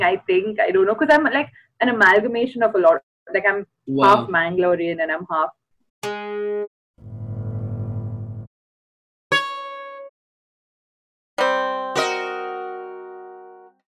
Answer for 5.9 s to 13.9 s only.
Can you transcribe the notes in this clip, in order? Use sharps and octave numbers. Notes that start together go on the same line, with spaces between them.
G#3
G1 A2
C#5
G3 C4
F#4 A#4 D#5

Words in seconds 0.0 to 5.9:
I think I don't know because I'm like an amalgamation of a lot. Like I'm half Wow. Mangalorean and I'm half